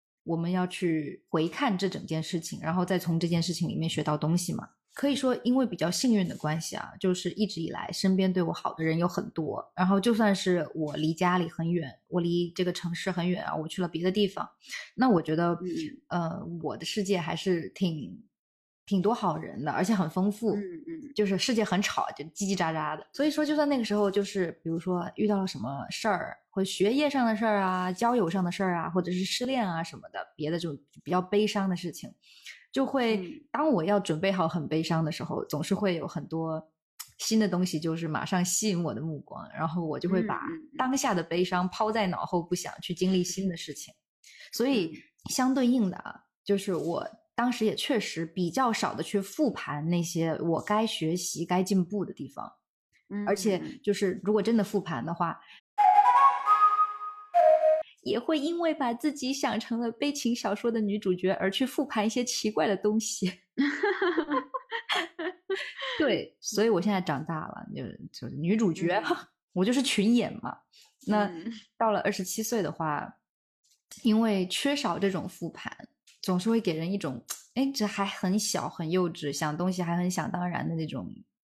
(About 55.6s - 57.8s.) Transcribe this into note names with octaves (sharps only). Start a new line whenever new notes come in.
G#5
F#5
G#5
B5
C#6
D#6
F5
D#5
D#5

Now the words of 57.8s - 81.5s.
也会因为把自己想成了悲情小说的女主角而去复盘一些奇怪的东西。对，所以我现在长大了，就就是女主角，我就是群演嘛。那到了二十七岁的话，因为缺少这种复盘，总是会给人一种，哎，这还很小，很幼稚，想东西还很想当然的那种。